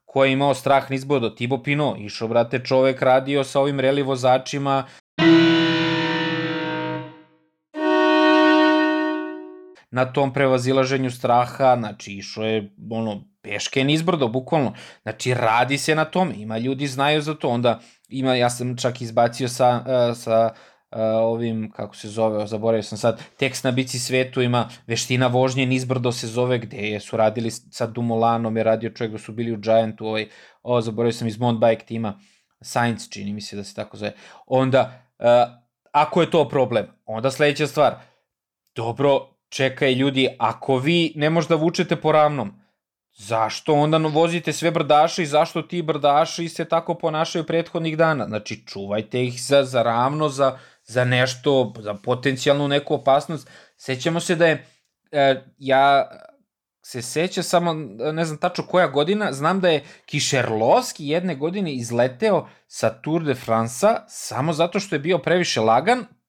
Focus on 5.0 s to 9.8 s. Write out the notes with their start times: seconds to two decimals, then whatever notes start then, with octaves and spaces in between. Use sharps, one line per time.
5.19 E3 F3 D#4 E4 B4
7.77 D#4 F#4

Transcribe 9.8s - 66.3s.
na tom prevazilaženju straha, znači, išao je, ono, peške nizbrdo, bukvalno. Znači, radi se na tome, ima ljudi znaju za to, onda ima, ja sam čak izbacio sa, uh, sa uh, ovim, kako se zove, zaboravio sam sad, tekst na bici svetu ima veština vožnje nizbrdo se zove, gde su radili sa Dumolanom, je radio čovjek da su bili u Giantu, ovaj, o, zaboravio sam iz Mountain tima, Science čini mi se da se tako zove. Onda, uh, ako je to problem, onda sledeća stvar, dobro, čekaj ljudi, ako vi ne možda vučete po ravnom, zašto onda vozite sve brdaše i zašto ti brdaši se tako ponašaju prethodnih dana? Znači, čuvajte ih za, za ravno, za, za nešto, za potencijalnu neku opasnost. Sećamo se da je, e, ja se seća samo, ne znam tačno koja godina, znam da je Kišerlovski jedne godine izleteo sa Tour de France-a samo zato što je bio previše lagan,